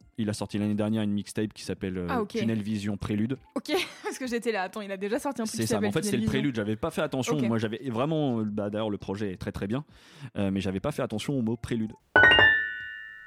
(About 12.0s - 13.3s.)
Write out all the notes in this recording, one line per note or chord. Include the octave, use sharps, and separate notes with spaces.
F#6
A#6
F7
A6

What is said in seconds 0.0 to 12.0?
Il a sorti l'année dernière une mixtape qui s'appelle euh, Ah. Tunnel Vision Prélude. Ok, parce que j'étais là. Attends, il a déjà sorti un truc C'est ça. mais En fait, c'est le prélude. J'avais pas fait attention. Moi, j'avais vraiment. euh, Bah, D'ailleurs, le projet est très très bien, Euh, mais j'avais pas fait attention au mot prélude.